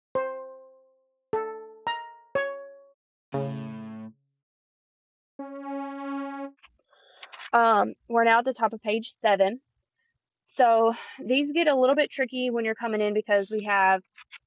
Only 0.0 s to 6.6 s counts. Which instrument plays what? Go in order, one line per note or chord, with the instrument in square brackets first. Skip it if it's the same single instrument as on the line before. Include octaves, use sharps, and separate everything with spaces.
[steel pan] C5
A4
A#5
C#5
[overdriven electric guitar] A2 [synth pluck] C#3
[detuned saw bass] C#4